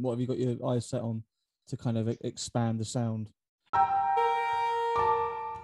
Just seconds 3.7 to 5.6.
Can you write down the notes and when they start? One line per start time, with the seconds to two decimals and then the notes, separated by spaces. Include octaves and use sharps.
3.73 G5 A#5 E6
4.17 A#4
4.96 A5 D6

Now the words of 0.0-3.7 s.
What have you got your eyes set on to kind of expand the sound